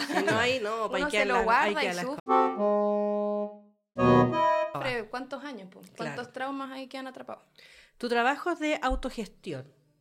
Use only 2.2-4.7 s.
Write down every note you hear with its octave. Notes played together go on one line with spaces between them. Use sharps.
C4 F#4 G4 A4
G#3
D#2 B2 F#3 B3 C#5 D#5
E4 D#5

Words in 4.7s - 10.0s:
sufre cuántos años, cuántos Claro. traumas hay que han atrapado. Tu trabajo es de autogestión,